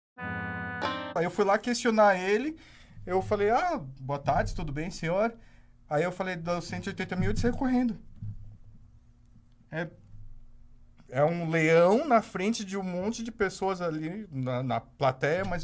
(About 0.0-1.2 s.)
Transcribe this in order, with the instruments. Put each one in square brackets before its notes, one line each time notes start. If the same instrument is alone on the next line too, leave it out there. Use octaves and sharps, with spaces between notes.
[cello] F2 G#2 [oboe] B3
[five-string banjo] C4 D4 D#4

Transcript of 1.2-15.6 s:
Aí eu fui lá questionar ele, eu falei, ah, boa tarde, tudo bem, senhor? Aí eu falei, dos 180 mil, de sair correndo. É, é um leão na frente de um monte de pessoas ali na, na plateia, mas